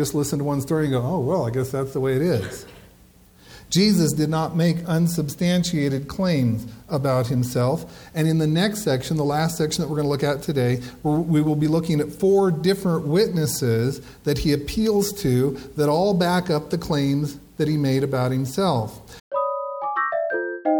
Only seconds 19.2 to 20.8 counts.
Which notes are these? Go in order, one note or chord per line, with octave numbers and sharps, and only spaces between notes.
C#5 D5 B5 D#6
G#5 D6
C#6 D6 E6 G6 A#6
D5 E5 F5
F4 A4 C5 G6
D#4 C5 D#5 F5 G5